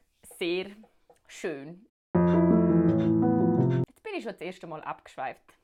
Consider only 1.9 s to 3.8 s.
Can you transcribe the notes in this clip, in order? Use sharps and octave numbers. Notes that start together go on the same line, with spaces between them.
F2
E4
A3
E3
A2
A2
B3
F3
C3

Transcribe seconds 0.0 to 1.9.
sehr schön.